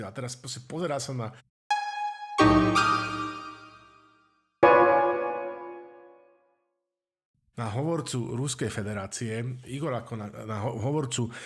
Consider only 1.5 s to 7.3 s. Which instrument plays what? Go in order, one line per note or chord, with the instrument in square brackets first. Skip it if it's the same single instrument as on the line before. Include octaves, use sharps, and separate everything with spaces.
[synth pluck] G#5
B1 A2 D#4 G4 C#6
D6 D#6 F6 G6 D#7
[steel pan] F4 B4 C#5 D5 G#5 C#6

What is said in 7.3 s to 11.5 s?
na hovorcu Ruskej federácie, Igora Kona, na hovorcu